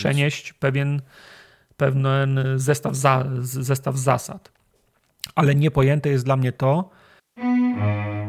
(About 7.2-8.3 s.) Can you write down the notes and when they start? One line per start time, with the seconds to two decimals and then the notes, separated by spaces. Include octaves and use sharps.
7.40 B3
7.75 G#2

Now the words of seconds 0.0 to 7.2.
przenieść pewien, pewien zestaw, za, zestaw zasad. Ale niepojęte jest dla mnie to,